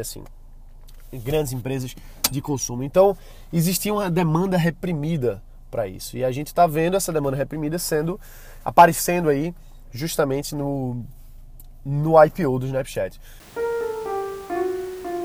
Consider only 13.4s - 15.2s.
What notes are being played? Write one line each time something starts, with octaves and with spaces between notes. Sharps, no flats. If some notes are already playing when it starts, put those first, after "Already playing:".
A#4
A4
G4
F4
F#4
F4